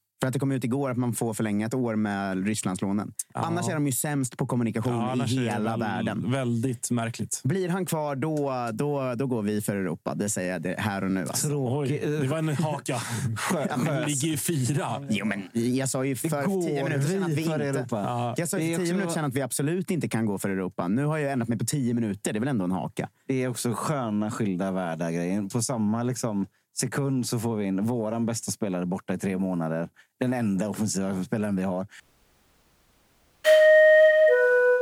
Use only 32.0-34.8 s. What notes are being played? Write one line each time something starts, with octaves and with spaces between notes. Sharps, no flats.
D#5
B4